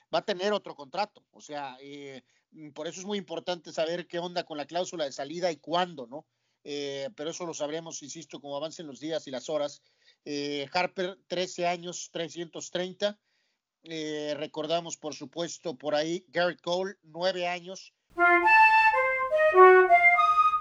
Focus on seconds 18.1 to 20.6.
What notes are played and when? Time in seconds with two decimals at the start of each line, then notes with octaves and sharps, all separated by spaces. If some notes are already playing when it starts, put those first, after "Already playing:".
18.16 F4
18.43 A5
18.93 C5
19.30 D#5
19.53 F#4
19.88 F5
20.15 D#6